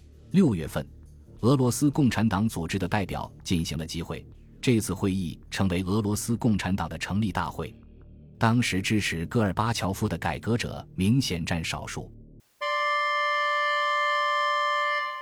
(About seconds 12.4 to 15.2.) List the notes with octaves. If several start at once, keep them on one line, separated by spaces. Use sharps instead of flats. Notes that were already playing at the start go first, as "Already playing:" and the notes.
D5 C6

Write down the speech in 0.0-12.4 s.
六月份，俄罗斯共产党组织的代表进行了集会。这次会议成为俄罗斯共产党的成立大会。当时支持戈尔巴乔夫的改革者明显占少数，